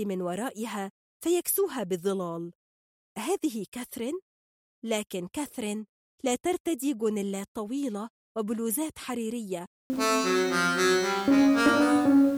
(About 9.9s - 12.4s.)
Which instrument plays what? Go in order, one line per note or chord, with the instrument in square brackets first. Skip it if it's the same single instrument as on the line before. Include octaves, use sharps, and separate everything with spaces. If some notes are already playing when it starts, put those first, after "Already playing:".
Already playing: [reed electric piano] C4
[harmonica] A3
F#3
F3
F#3
G3
[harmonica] G#3 [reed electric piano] C#4
[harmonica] A#3
[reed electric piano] D4
[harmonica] B3
[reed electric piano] C#4